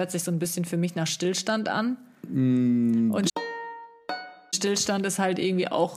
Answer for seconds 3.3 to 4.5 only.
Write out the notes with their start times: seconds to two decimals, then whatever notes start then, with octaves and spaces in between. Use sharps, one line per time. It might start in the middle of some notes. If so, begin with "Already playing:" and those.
3.36 A#4
4.09 F#5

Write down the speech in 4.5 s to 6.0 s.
Stillstand ist halt irgendwie auch